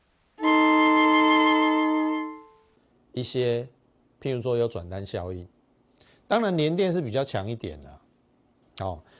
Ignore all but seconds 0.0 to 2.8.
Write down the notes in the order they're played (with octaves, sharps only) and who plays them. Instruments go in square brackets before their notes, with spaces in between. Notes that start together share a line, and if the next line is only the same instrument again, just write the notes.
[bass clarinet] D#4 [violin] A4 C6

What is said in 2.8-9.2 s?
一些，譬如说有转单效应。当然联电是比较强一点的，哦，